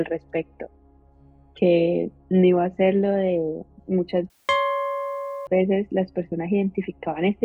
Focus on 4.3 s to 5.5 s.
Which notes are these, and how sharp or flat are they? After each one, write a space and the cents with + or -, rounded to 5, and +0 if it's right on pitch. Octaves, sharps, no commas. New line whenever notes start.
C#5 +15 C6 +10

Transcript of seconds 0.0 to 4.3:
respecto, que no iba a ser lo de muchas